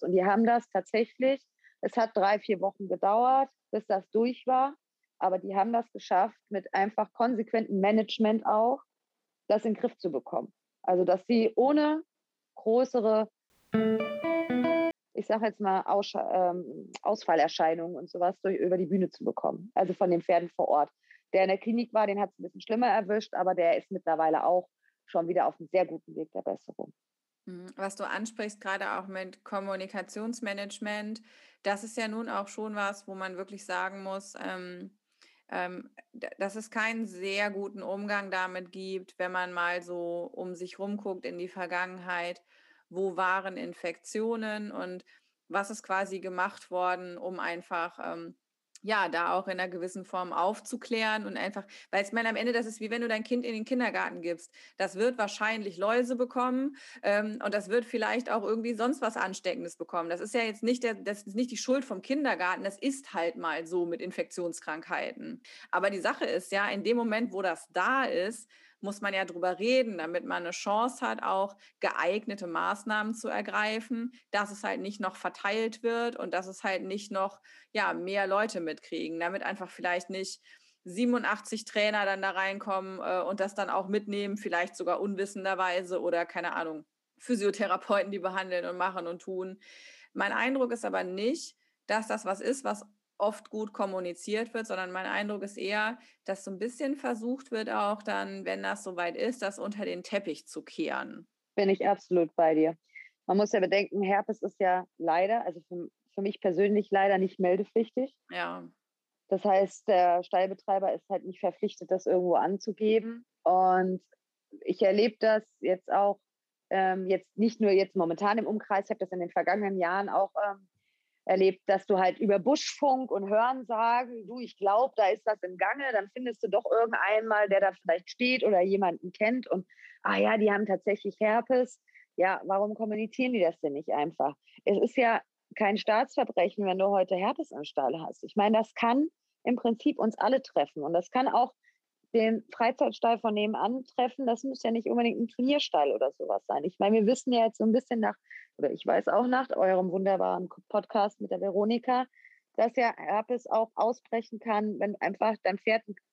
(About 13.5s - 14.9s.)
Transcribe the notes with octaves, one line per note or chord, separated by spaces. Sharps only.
A3
D5
E4
B3
E4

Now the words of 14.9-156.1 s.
ich sage jetzt mal, Aus, ähm, Ausfallerscheinungen und sowas durch, über die Bühne zu bekommen. Also von den Pferden vor Ort. Der in der Klinik war, den hat es ein bisschen schlimmer erwischt, aber der ist mittlerweile auch schon wieder auf einem sehr guten Weg der Besserung. Mhm. Was du ansprichst, gerade auch mit Kommunikationsmanagement, das ist ja nun auch schon was, wo man wirklich sagen muss, ähm, ähm, dass es keinen sehr guten Umgang damit gibt, wenn man mal so um sich rumguckt in die Vergangenheit, wo waren Infektionen und was ist quasi gemacht worden, um einfach ähm, ja, da auch in einer gewissen Form aufzuklären und einfach, weil ich meine, am Ende, das ist wie wenn du dein Kind in den Kindergarten gibst. Das wird wahrscheinlich Läuse bekommen ähm, und das wird vielleicht auch irgendwie sonst was Ansteckendes bekommen. Das ist ja jetzt nicht, der, das ist nicht die Schuld vom Kindergarten, das ist halt mal so mit Infektionskrankheiten. Aber die Sache ist ja, in dem Moment, wo das da ist, muss man ja drüber reden, damit man eine Chance hat, auch geeignete Maßnahmen zu ergreifen, dass es halt nicht noch verteilt wird und dass es halt nicht noch ja, mehr Leute mitkriegen, damit einfach vielleicht nicht 87 Trainer dann da reinkommen äh, und das dann auch mitnehmen, vielleicht sogar unwissenderweise oder keine Ahnung, Physiotherapeuten, die behandeln und machen und tun. Mein Eindruck ist aber nicht, dass das was ist, was oft gut kommuniziert wird, sondern mein Eindruck ist eher, dass so ein bisschen versucht wird, auch dann, wenn das soweit ist, das unter den Teppich zu kehren. Bin ich absolut bei dir. Man muss ja bedenken, Herpes ist ja leider, also für, für mich persönlich leider nicht meldepflichtig. Ja. Das heißt, der Stallbetreiber ist halt nicht verpflichtet, das irgendwo anzugeben. Und ich erlebe das jetzt auch, ähm, jetzt nicht nur jetzt momentan im Umkreis, ich habe das in den vergangenen Jahren auch ähm, erlebt, dass du halt über Buschfunk und Hören sagen, du, ich glaube, da ist was im Gange, dann findest du doch irgendeinen mal, der da vielleicht steht oder jemanden kennt und, ah ja, die haben tatsächlich Herpes. Ja, warum kommunizieren die das denn nicht einfach? Es ist ja kein Staatsverbrechen, wenn du heute Herpes im Stall hast. Ich meine, das kann im Prinzip uns alle treffen und das kann auch den Freizeitstall von nebenan treffen. Das muss ja nicht unbedingt ein Turnierstall oder sowas sein. Ich meine, wir wissen ja jetzt so ein bisschen nach oder ich weiß auch nach eurem wunderbaren Podcast mit der Veronika, dass ja Herpes auch ausbrechen kann, wenn einfach dein Pferd ein